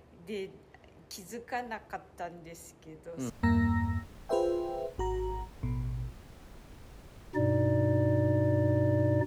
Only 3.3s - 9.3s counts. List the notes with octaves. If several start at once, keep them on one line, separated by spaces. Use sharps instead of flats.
E2 G2 A#3 A#5 E6 A#6
F4 G#4 B4 C5 E5 G5
G#1 F#4 A#5
A1 B2
G2 B2 D#4 D5